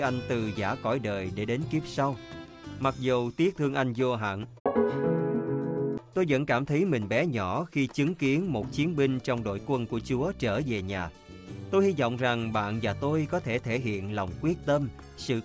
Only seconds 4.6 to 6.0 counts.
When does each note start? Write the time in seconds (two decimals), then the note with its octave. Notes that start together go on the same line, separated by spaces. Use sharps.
4.66 C#5
4.75 A#3 G#4 B4
4.90 C#3
5.04 E3
5.19 C#3
5.33 A#3
5.48 C#3
5.62 E3
5.76 C#3